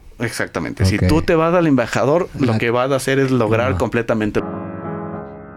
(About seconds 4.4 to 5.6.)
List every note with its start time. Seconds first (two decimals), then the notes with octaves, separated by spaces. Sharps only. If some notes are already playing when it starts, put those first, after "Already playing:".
Already playing: G#1 F#2 E3 G#3
4.53 G#1
4.83 F#2 E3 G#3
5.13 C#2